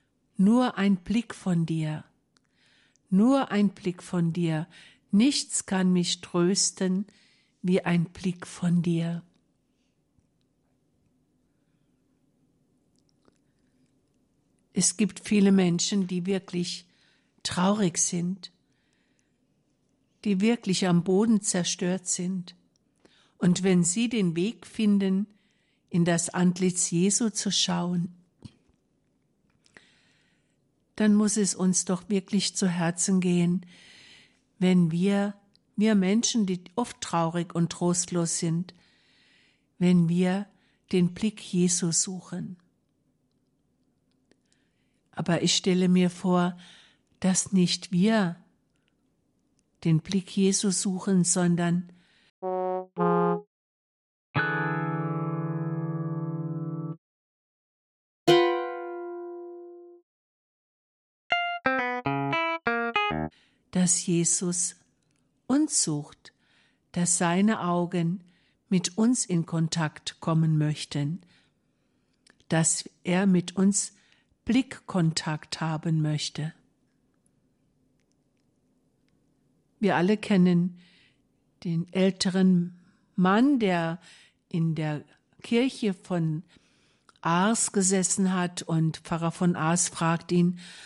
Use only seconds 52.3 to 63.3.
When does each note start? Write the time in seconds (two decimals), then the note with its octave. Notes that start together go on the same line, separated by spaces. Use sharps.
52.43 F#3
52.98 F3 G#4
54.36 D3 E3 G#4 A4 F#6
58.28 F4 B4 F#5 G5
61.32 F5
61.66 C4
61.79 B3
62.06 C#3
62.33 E4
62.67 A#3
62.96 G#4
63.11 D#2